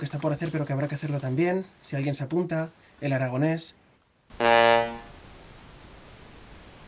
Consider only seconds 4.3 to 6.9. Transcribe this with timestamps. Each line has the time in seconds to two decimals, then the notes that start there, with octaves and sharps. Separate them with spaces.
4.41 A#2